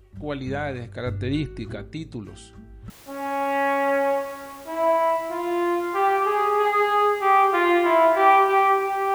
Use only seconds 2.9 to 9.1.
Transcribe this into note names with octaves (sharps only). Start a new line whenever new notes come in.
C#4
E4
F4
G4
G#4
G#4
G4
F4
E4
G4
G4
G4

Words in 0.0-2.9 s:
cualidades, características, títulos